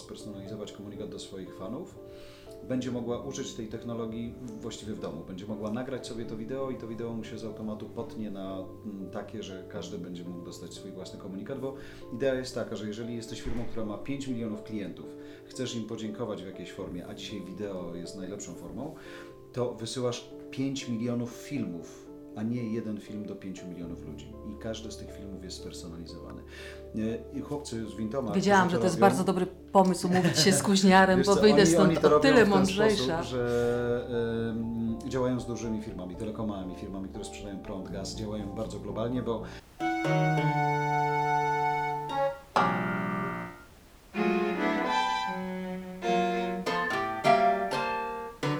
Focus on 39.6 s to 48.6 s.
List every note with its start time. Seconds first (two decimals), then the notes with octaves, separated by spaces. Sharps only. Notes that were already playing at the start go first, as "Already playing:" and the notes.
39.80 E4 F#5
40.04 D#3 F#3 D#4
40.37 D3 A4
42.09 C#4 A#5
42.56 A#1 C3 F#3 G3 C4 G#4 D6 F6
44.14 F#3 G#3 A3 F4 F#4 G#4
44.57 A3 B3 D4 E4
44.86 G5 A5 B5
45.25 F#3
46.01 F#3 A#3 F4
46.66 F3 B3 A4 C5
46.90 A2 G4
47.24 F#3 G3 A#3 E5 F5
47.71 A#3 C5 A5
48.43 D3 F#3 B4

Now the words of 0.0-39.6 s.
spersonalizować komunikat do swoich fanów, będzie mogła użyć tej technologii właściwie w domu. Będzie mogła nagrać sobie to wideo i to wideo mu się z automatu potnie na mm, takie, że każdy będzie mógł dostać swój własny komunikat, bo idea jest taka, że jeżeli jesteś firmą, która ma 5 milionów klientów, chcesz im podziękować w jakiejś formie, a dzisiaj wideo jest najlepszą formą, to wysyłasz 5 milionów filmów a nie jeden film do 5 milionów ludzi. I każdy z tych filmów jest spersonalizowany. I chłopcy z Wintoma... Wiedziałam, że to jest bardzo dobry pomysł mówić się z kuźniarem, bo wyjdę oni, stąd oni o tyle mądrzejsza. Sposób, że y, działają z dużymi firmami, telekomami, firmami, które sprzedają prąd, gaz, działają bardzo globalnie, bo